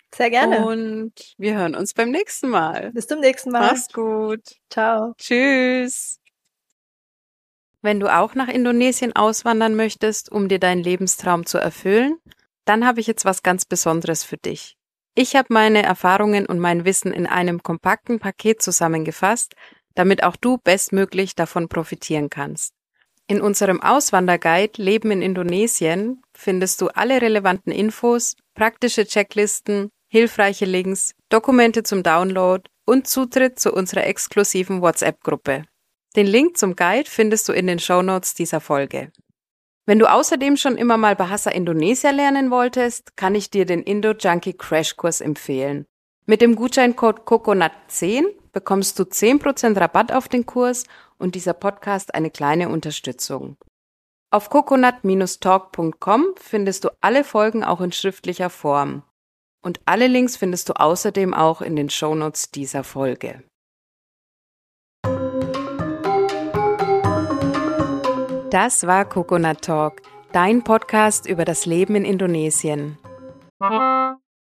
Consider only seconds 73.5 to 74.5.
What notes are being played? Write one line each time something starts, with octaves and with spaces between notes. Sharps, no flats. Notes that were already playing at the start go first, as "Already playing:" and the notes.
G3
A3
C4